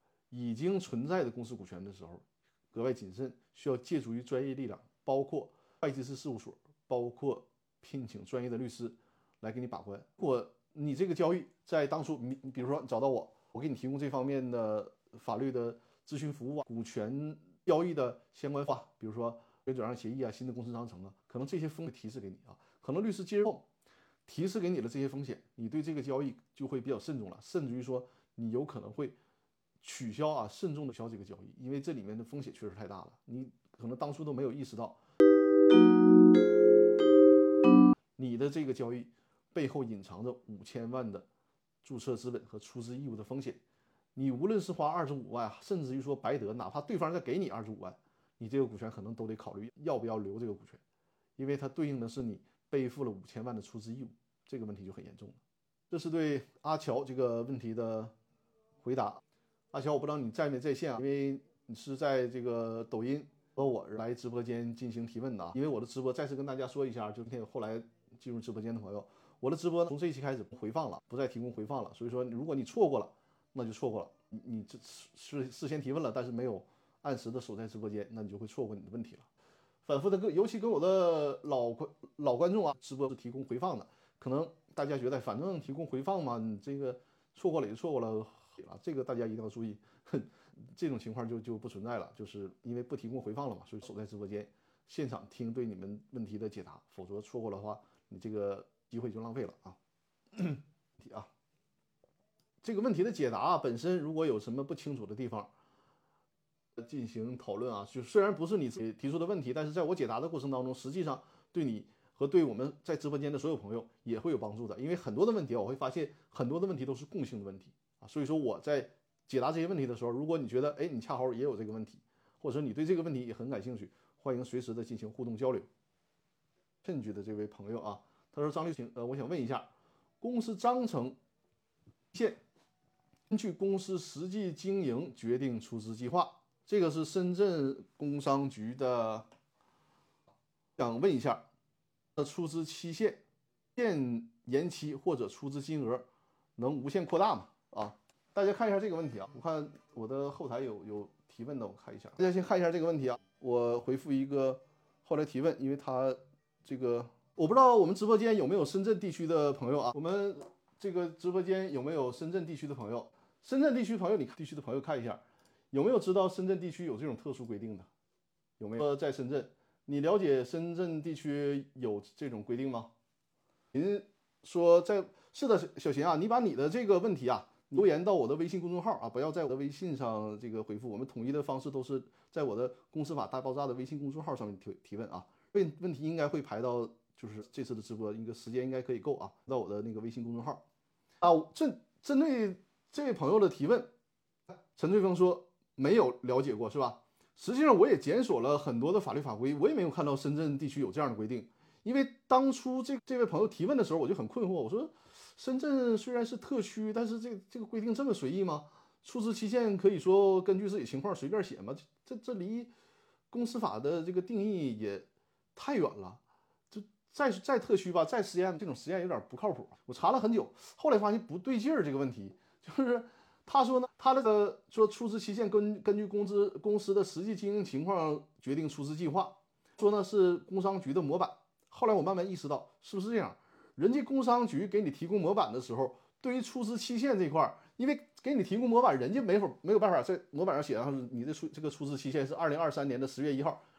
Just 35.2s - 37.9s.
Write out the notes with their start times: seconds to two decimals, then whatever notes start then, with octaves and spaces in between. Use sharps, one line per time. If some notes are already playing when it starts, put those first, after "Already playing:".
Already playing: D#4 G4 B4
35.70 F#3 A#3 D#4 F#4
36.34 F4 G#4 C5
36.99 D#4 G4 C5
37.64 F#3 B3 D4